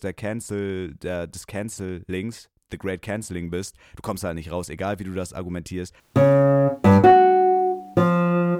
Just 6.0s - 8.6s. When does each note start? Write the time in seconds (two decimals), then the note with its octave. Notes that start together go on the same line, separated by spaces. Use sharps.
6.16 C#3
6.84 G2
7.04 F#4
7.97 F3